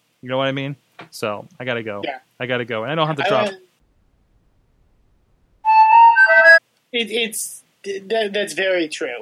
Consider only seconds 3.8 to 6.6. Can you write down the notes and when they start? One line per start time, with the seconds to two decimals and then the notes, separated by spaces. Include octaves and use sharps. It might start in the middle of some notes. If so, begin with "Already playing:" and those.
5.65 A5
5.91 A#5
6.16 G6
6.28 E5
6.43 G#6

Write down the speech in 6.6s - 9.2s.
It, it's that, that's very true.